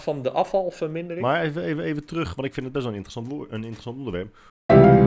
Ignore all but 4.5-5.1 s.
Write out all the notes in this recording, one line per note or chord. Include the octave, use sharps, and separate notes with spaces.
C#2 C3 E3 G3 E5
F5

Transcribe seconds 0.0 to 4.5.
van de afvalvermindering. Maar even, even, even terug, want ik vind het best wel een interessant, een interessant onderwerp.